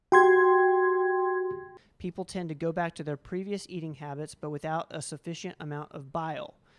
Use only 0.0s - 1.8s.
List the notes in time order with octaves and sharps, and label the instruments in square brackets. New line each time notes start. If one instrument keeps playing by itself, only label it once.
[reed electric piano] F#4 G4 [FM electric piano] G5 C6 G#6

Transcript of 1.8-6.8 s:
people tend to go back to their previous eating habits but without a sufficient amount of bile.